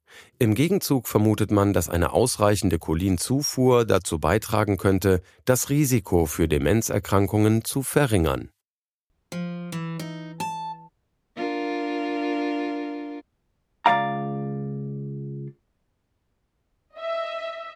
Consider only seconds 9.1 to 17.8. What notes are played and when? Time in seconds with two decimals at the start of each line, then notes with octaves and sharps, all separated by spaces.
9.32 F3
9.72 E3
9.99 D#4
10.40 A5
11.36 D4 F4 A#4
13.86 C#2 C#3 D5 F5 A#5
16.94 D#5 E5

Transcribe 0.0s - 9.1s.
Im Gegenzug vermutet man, dass eine ausreichende Cholinzufuhr dazu beitragen könnte, das Risiko für Demenzerkrankungen zu verringern.